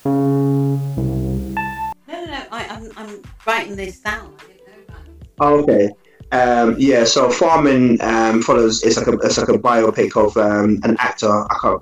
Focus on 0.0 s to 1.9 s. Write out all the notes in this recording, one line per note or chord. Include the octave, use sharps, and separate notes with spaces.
C#3
C2
A5